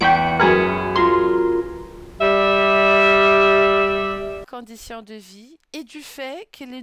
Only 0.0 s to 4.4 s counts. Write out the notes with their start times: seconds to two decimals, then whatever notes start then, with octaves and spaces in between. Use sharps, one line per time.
0.01 E2 F#5 G5 C#6 B6 D7
0.40 F#2 G#4 A#4 B4 G#5
0.96 F4 A#4 C6
2.21 G3 D5 E5